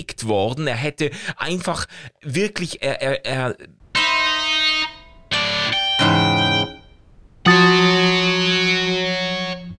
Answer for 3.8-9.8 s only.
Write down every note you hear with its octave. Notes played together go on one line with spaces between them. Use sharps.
D#4 C5 E5 B5
A2 D4 D5
G5
E2 G#2 C#3
F3 F#4 C#5 F#5 A5 C6 D#6 A6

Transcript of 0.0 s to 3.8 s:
worden. Er hätte einfach wirklich, er, er, er